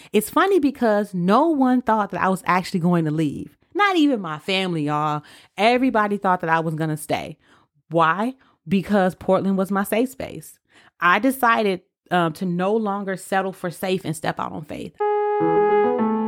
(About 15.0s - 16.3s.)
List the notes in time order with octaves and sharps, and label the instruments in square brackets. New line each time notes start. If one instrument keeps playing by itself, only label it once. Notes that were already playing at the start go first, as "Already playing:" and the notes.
Already playing: [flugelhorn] G#4
[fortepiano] E3
G#3
G#3
B3
A3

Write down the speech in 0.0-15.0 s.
It's funny because no one thought that I was actually going to leave. Not even my family, y'all. Everybody thought that I was going to stay. Why? Because Portland was my safe space. I decided um, to no longer settle for safe and step out on faith.